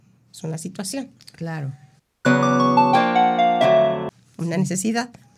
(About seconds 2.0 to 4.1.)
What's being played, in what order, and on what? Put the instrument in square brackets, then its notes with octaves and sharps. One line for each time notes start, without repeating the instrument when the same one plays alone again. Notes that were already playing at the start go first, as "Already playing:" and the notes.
[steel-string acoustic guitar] E2 C#3 F#3 B3 [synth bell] F#6
[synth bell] D6
C#6
A5
[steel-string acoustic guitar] F3 A#3 D4 [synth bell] G5
[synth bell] F#5
F5
[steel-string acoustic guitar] F2 D3 F#3 A3 [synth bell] E5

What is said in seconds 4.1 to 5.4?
Una necesidad.